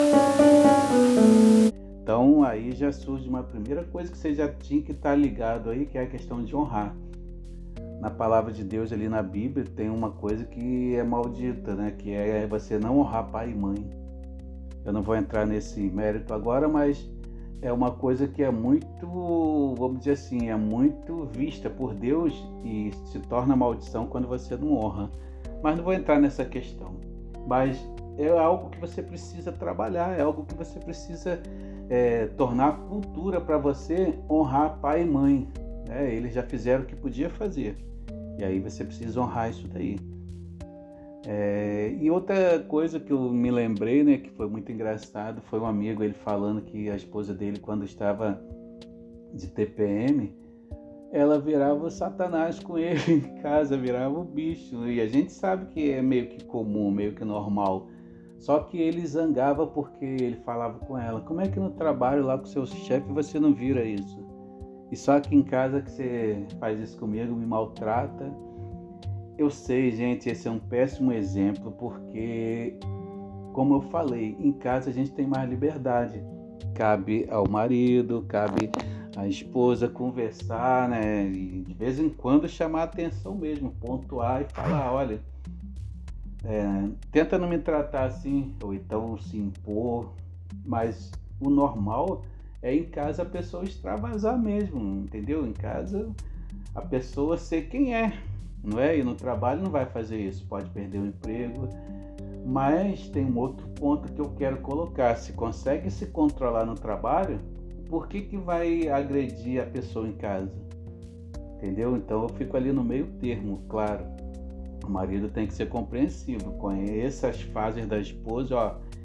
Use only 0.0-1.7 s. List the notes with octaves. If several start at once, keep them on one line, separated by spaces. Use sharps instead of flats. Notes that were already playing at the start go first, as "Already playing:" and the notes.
Already playing: D4
C#4
D4
C#4
B3
A3